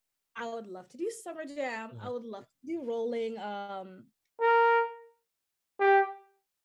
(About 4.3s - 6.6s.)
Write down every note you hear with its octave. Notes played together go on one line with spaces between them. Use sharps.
A#4
G4